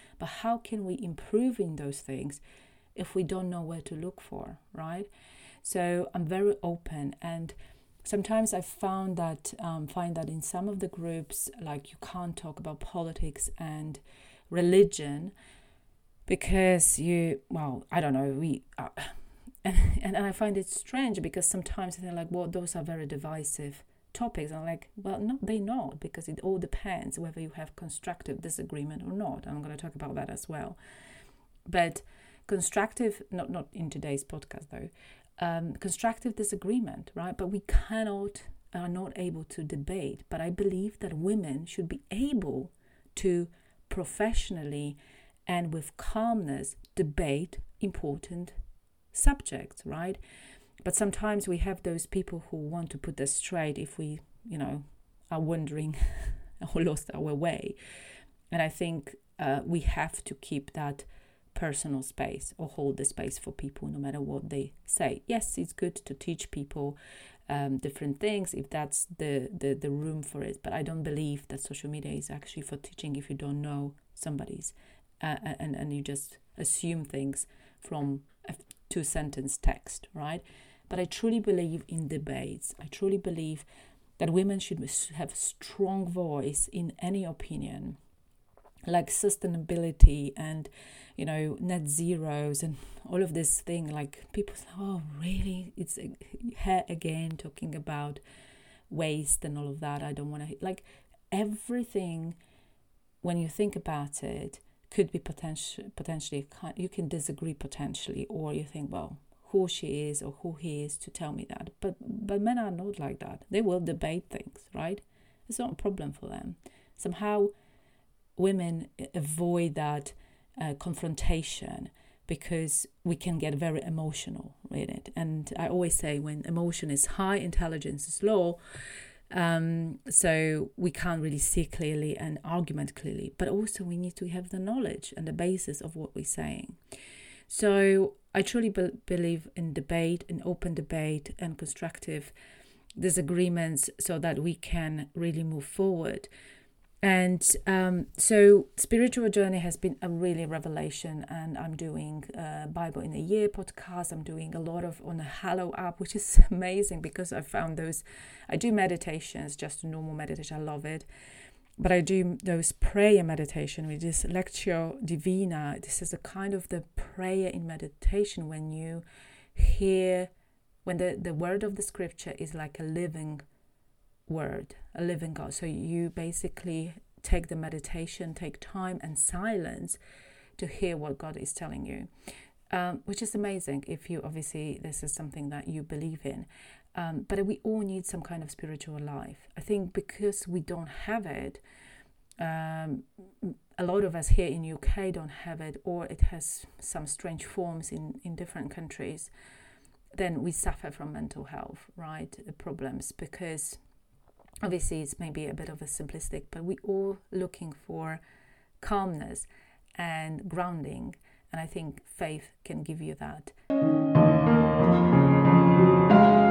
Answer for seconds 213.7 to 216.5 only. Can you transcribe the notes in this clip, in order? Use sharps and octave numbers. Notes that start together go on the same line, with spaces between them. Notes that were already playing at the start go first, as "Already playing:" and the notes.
Already playing: C#4 D#5
D#3
D#2 D#5
A#3
F2
C#3
F2
F#3
G#3 F5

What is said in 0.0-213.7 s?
But how can we improve in those things if we don't know where to look for, right? So I'm very open, and sometimes I found that um, find that in some of the groups, like you can't talk about politics and religion because you well I don't know we. Uh, and, and I find it strange because sometimes they're like, well, those are very divisive topics. I'm like, well, no, they're not because it all depends whether you have constructive disagreement or not. I'm going to talk about that as well. But constructive, not not in today's podcast though, um, constructive disagreement, right? But we cannot, are not able to debate. But I believe that women should be able to professionally and with calmness debate important subjects, right? But sometimes we have those people who want to put us straight if we, you know, are wondering or lost our way. And I think uh, we have to keep that personal space or hold the space for people no matter what they say. Yes, it's good to teach people um, different things if that's the, the, the room for it, but I don't believe that social media is actually for teaching if you don't know somebody's uh, and, and you just assume things from a two sentence text, right? But I truly believe in debates. I truly believe that women should have a strong voice in any opinion like sustainability and you know net zeros and all of this thing like people say oh really? It's uh, here again talking about waste and all of that. I don't want to like everything when you think about it could be potential potentially you can disagree potentially or you think well who she is or who he is to tell me that. But but men are not like that. They will debate things right? It's not a problem for them. Somehow women avoid that uh, confrontation because we can get very emotional in it. And I always say when emotion is high, intelligence is low. Um, so we can't really see clearly and argument clearly, but also we need to have the knowledge and the basis of what we're saying. So I truly be- believe in debate, in open debate, and constructive disagreements so that we can really move forward. And um, so, spiritual journey has been a really revelation. And I'm doing a Bible in a Year podcast. I'm doing a lot of on the Hallow app, which is amazing because I found those. I do meditations, just normal meditation. I love it. but I do those prayer meditation, which is Lectio Divina. This is a kind of the prayer in meditation when you hear, when the, the word of the scripture is like a living word, a living God. So you basically take the meditation, take time and silence to hear what God is telling you, um, which is amazing if you obviously, this is something that you believe in. Um, but we all need some kind of spiritual life. I think because we don't have it, um, a lot of us here in UK don't have it, or it has some strange forms in, in different countries. Then we suffer from mental health, right? Problems because obviously it's maybe a bit of a simplistic, but we all looking for calmness and grounding, and I think faith can give you that